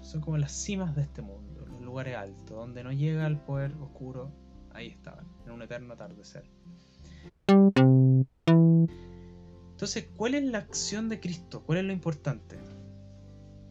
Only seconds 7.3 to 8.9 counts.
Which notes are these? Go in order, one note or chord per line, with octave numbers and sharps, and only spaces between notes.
G3
C3
E3